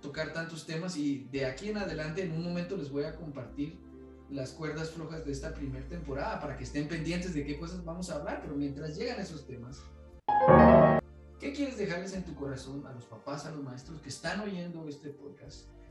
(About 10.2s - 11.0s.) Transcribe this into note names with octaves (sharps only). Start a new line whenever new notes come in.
G#5
C5
D#2 D#3 F#3 C#5
D#5
E5